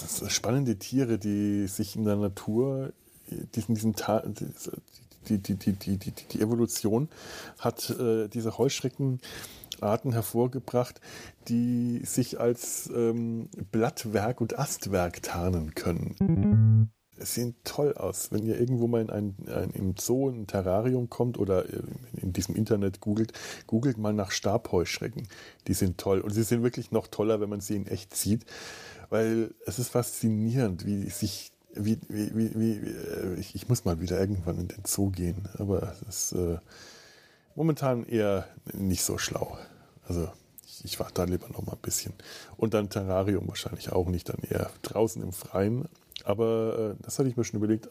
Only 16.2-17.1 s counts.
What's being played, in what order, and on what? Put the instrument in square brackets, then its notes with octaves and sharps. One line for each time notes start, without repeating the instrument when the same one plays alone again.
[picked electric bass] G3
E3
G2
G#3
A2